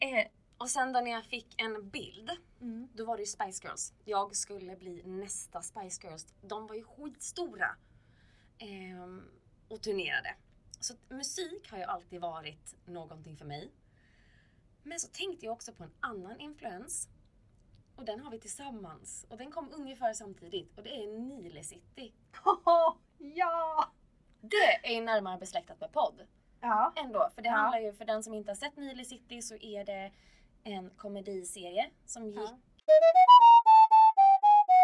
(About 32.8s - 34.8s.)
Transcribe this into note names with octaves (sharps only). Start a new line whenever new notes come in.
D#5
E5
F#5
B5
A#5
A5
A5
G5
G#5
F#5